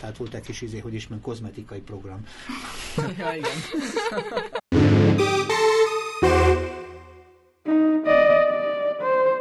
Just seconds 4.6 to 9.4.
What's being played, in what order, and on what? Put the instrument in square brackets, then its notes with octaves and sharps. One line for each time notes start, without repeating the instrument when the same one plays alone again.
[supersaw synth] F2 G#2 D3
G4 D6 D#6
A4 A5 C6 A#6 C#7
D#6
E2 F#4 C5 C6 D6 E7
[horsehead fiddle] D#4
D5 D#5
D5
C5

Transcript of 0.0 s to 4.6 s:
tehát volt egy kis izé, hogy is, kozmetikai program. ja, igen.